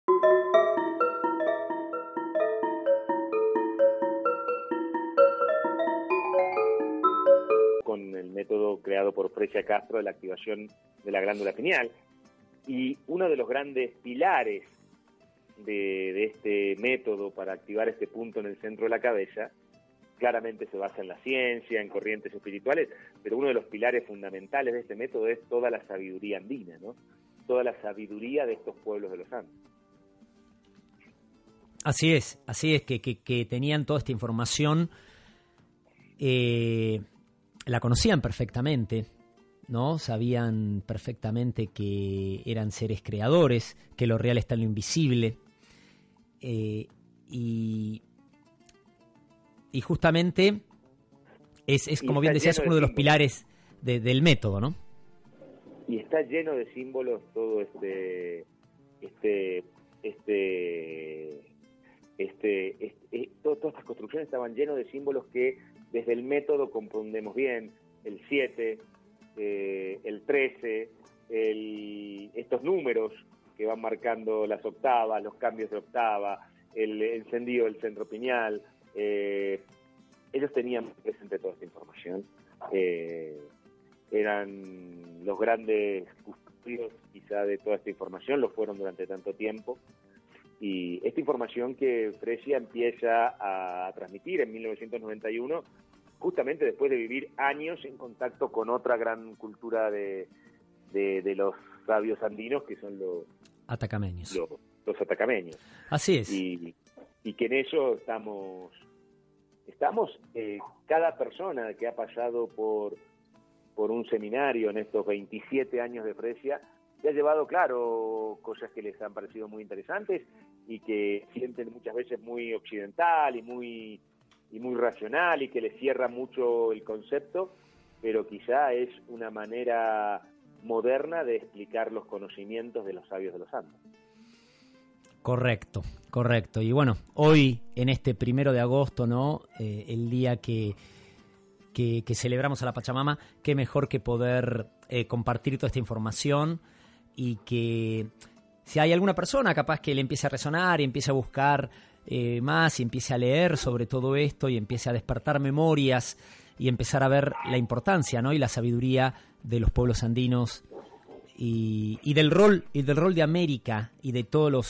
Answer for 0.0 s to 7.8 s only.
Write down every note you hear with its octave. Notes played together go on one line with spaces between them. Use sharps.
F#4
D#5
F#4
G#4 E5
E4
B4
E4
D#5
G#4 E5
E4
B4
E4
D#5
A4 E5
E4
C#5
E4
A4
E4
C#5
E4
B4
B4
E4
E4
B4 C#5
B4
D#5
E4
E5
E4
F#4 A5
G#5
C#5
F#5
A4 G#5
D#4
F#4 E6
C#5
A4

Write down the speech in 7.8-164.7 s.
con el método creado por Frecia Castro de la activación de la glándula pineal. Y uno de los grandes pilares de, este método para activar este punto en el centro de la cabeza, claramente se basa en la ciencia, en corrientes espirituales, pero uno de los pilares fundamentales de este método es toda la sabiduría andina, ¿no? Toda la sabiduría de estos pueblos de los Andes. Así es, así es, que, que tenían toda esta información eh, la conocían perfectamente, ¿no? Sabían perfectamente que eran seres creadores, que lo real está en lo invisible. Eh, y, y justamente es, como bien decías, uno de, los pilares del método, ¿no? Y está lleno de símbolos todo este, este, este, este, este todas estas construcciones estaban llenos de símbolos que desde el método comprendemos bien el 7, eh, el 13, estos números que van marcando las octavas, los cambios de octava, el encendido del centro piñal. Eh, ellos tenían presente toda esta información. Eh, eran los grandes custodios quizá de toda esta información, lo fueron durante tanto tiempo. Y esta información que Fresia empieza a transmitir en 1991, justamente después de vivir años en contacto con otra gran cultura de, de, los sabios andinos, que son los atacameños. Los, atacameños. Así es. Y, y que en eso estamos, estamos eh, cada persona que ha pasado por por un seminario en estos 27 años de Fresia, se ha llevado, claro, cosas que les han parecido muy interesantes y que sienten muchas veces muy occidental y muy, y muy racional y que les cierra mucho el concepto, pero quizá es una manera moderna de explicar los conocimientos de los sabios de los Andes. Correcto, correcto. Y bueno, hoy, en este primero de agosto, ¿no? Eh, el día que que, celebramos a la Pachamama, qué mejor que poder eh, compartir toda esta información y que si hay alguna persona capaz que le empiece a resonar y empiece a buscar eh, más y empiece a leer sobre todo esto y empiece a despertar memorias y empezar a ver la importancia ¿no? y la sabiduría de los pueblos andinos y, del rol y del rol de América y de todos